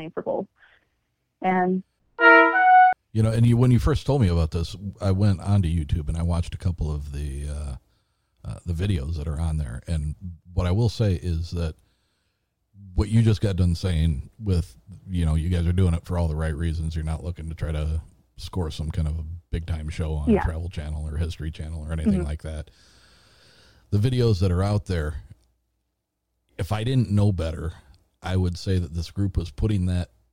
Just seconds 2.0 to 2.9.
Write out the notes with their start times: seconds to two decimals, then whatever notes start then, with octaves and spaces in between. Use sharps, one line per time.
2.21 E4 A#4
2.54 F#5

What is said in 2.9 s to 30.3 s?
You know, and you, when you first told me about this, I went onto YouTube and I watched a couple of the uh, uh, the videos that are on there. And what I will say is that what you just got done saying with you know you guys are doing it for all the right reasons. You're not looking to try to score some kind of a big time show on Yeah. Travel Channel or History Channel or anything Mhm. like that. The videos that are out there, if I didn't know better, I would say that this group was putting that